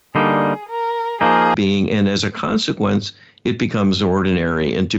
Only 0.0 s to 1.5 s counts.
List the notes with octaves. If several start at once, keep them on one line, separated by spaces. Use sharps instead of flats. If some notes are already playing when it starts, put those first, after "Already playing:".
D3 G3 A#3 D#4 G#4
A#4
F3 A#3 D#4 G#4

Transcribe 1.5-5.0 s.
being. And as a consequence, it becomes ordinary and to